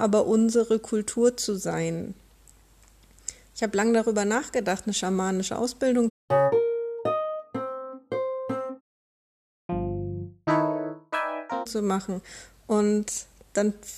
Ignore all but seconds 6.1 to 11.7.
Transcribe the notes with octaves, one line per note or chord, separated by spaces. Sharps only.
C#3
A#4
D#5
C4
C5
C4
G1 F3
D#3 D#4 E4 A4 B4 C#5
D#4 B4 D5 E5 G5 G#5
A#3 C4 F4 A#4